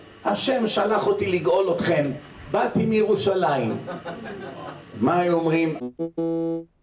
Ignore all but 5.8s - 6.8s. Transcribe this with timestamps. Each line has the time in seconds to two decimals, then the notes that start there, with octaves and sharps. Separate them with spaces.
5.81 B2
5.99 E3
6.18 E3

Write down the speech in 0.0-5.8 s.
השם שלח אותי לגאול אתכם באתי מירושלים מה היו אומרים?